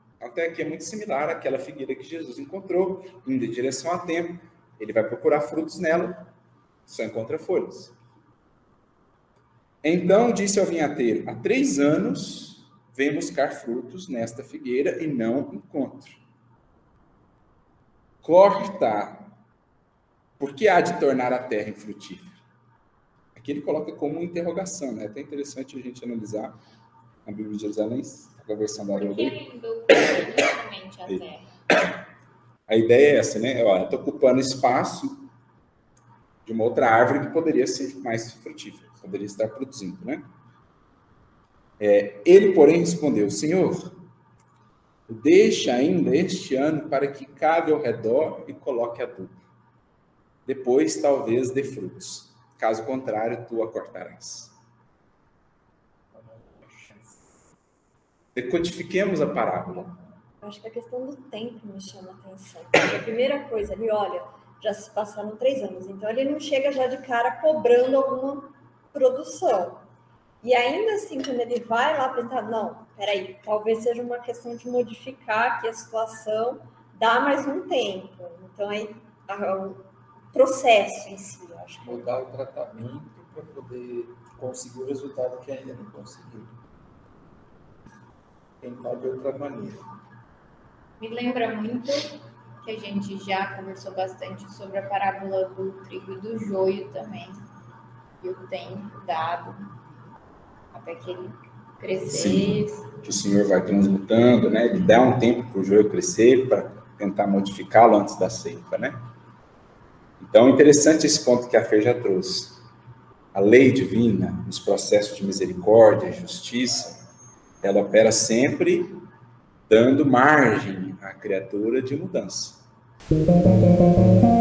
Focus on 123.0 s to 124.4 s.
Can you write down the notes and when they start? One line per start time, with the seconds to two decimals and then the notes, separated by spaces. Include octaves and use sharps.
123.11 D#3
123.28 F3
123.45 A2 F#3
123.63 F3
123.80 F3
123.97 A2 F#3
124.23 A#3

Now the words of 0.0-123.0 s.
Até aqui é muito similar àquela figueira que Jesus encontrou, indo em direção a tempo. Ele vai procurar frutos nela, só encontra folhas. Então disse ao vinhateiro: Há três anos venho buscar frutos nesta figueira e não encontro corta, porque há de tornar a terra infrutífera? Aqui ele coloca como interrogação, né? É até interessante a gente analisar a Bíblia de Jerusalém, a Porque ele inicialmente a. A ideia é essa, né? Olha, estou ocupando espaço de uma outra árvore que poderia ser mais frutífera, poderia estar produzindo, né? É, ele, porém, respondeu: Senhor, Deixa ainda este ano para que cave ao redor e coloque adubo. Depois, talvez, dê frutos. Caso contrário, tu a cortarás. Decodifiquemos a parábola. Acho que a questão do tempo me chama a atenção. Porque a primeira coisa, ele olha, já se passaram três anos, então ele não chega já de cara cobrando alguma produção. E ainda assim, quando ele vai lá pensar, não, peraí, talvez seja uma questão de modificar aqui a situação, dá mais um tempo. Então, aí, o processo em si, acho que... Mudar o tratamento para poder conseguir o resultado que ainda não conseguiu. Tentar de outra maneira. Me lembra muito que a gente já conversou bastante sobre a parábola do trigo e do joio também. E o tempo dado até que ele crescer. Sim, que o Senhor vai transmutando, né? Ele dá um tempo para o joio crescer, para tentar modificá-lo antes da ceifa, né? Então, interessante esse ponto que a Fê já trouxe. A lei divina, nos processos de misericórdia e justiça, ela opera sempre dando margem à criatura de mudança.